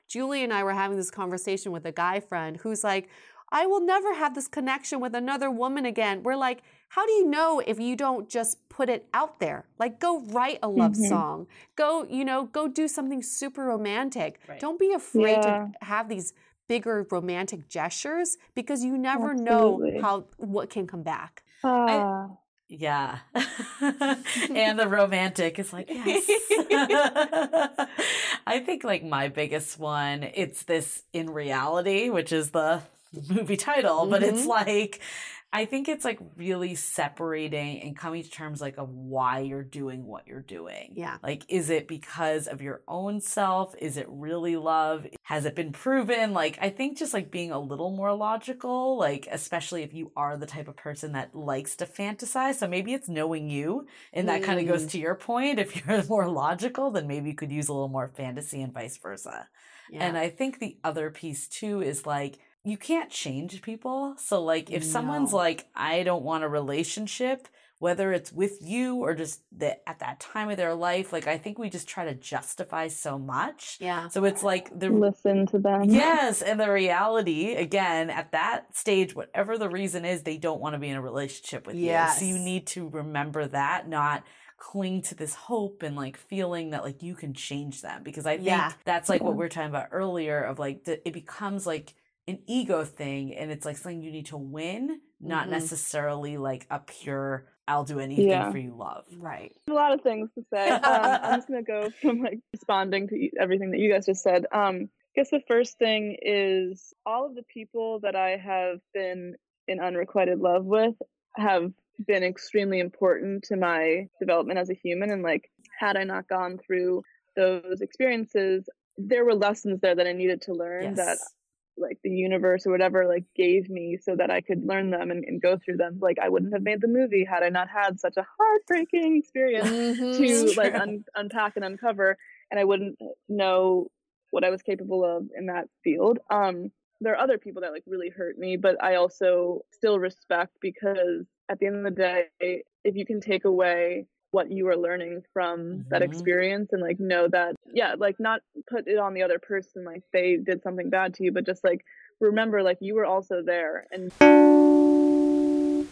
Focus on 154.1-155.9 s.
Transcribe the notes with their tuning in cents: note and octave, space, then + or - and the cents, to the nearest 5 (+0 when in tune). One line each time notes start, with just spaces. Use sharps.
D4 +0 F#4 -25